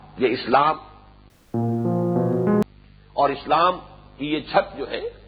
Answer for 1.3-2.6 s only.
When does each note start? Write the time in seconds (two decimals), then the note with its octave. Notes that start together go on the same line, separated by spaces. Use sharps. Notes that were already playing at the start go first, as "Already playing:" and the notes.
1.54 A#2
1.85 F3
2.16 B2
2.47 G#3